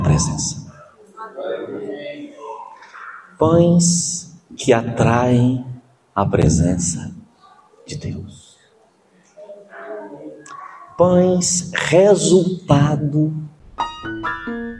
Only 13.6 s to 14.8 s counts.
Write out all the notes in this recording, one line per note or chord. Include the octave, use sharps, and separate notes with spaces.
A#5 D#6
A2 F#6
B5 D6 E6 F6 G#6 A6
A#3